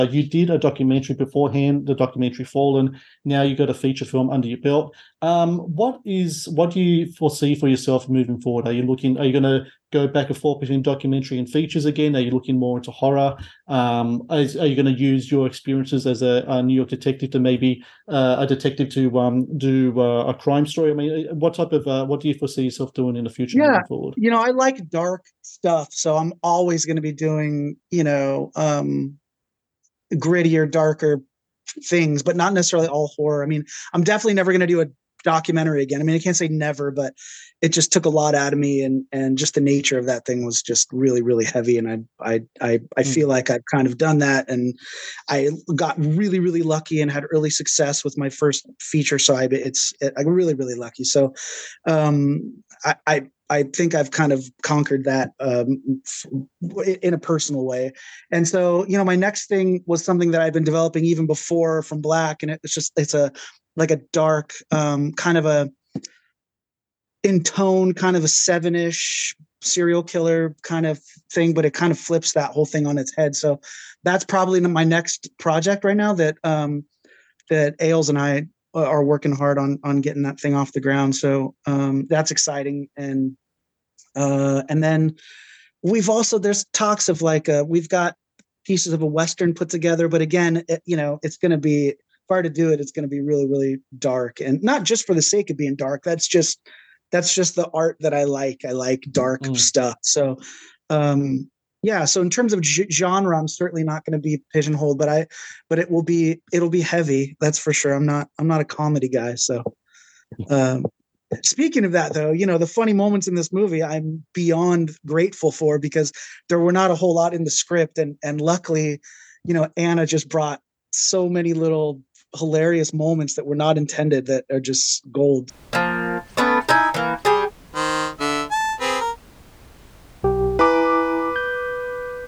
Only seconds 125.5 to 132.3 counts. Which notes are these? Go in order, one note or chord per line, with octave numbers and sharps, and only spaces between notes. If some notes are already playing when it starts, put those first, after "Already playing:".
F3 A#3
A3 B3 C#4
D#4 E4 G#5
E3 A#3
G3 G4 G#4
D#3 C5
D3 E5
A5
C4 G#4 B4
A#4
B1 G4
E4 B4 G#5 A#5 D6
G6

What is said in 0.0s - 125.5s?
You did a documentary beforehand, the documentary Fallen. Now you've got a feature film under your belt. Um, what is what do you foresee for yourself moving forward? Are you looking? Are you going to go back and forth between documentary and features again? Are you looking more into horror? Um, is, are you going to use your experiences as a, a New York detective to maybe uh, a detective to um, do uh, a crime story? I mean, uh, what type of uh, what do you foresee yourself doing in the future Yeah. moving forward? you know i like dark stuff so i'm always going to be doing you know um grittier darker things but not necessarily all horror i mean i'm definitely never going to do a documentary again i mean i can't say never but it just took a lot out of me and and just the nature of that thing was just really really heavy and i i i, I Mm. feel like i've kind of done that and i got really really lucky and had early success with my first feature so i it's i'm really really lucky so um i i I think I've kind of conquered that um, in a personal way. And so, you know, my next thing was something that I've been developing even before from Black, and it's just it's a like a dark um, kind of a in tone, kind of a seven-ish serial killer kind of thing, but it kind of flips that whole thing on its head. So that's probably my next project right now that um, that Ales and I are working hard on on getting that thing off the ground. So um, that's exciting and uh, and then we've also there's talks of like uh, we've got pieces of a western put together, but again, it, you know, it's going to be if I were to do it, it's going to be really really dark and not just for the sake of being dark. That's just that's just the art that I like. I like dark Mm. stuff. So um yeah so in terms of g- genre i'm certainly not going to be pigeonholed but i but it will be it'll be heavy that's for sure i'm not i'm not a comedy guy so um speaking of that though you know the funny moments in this movie i'm beyond grateful for because there were not a whole lot in the script and and luckily you know anna just brought so many little hilarious moments that were not intended that are just gold.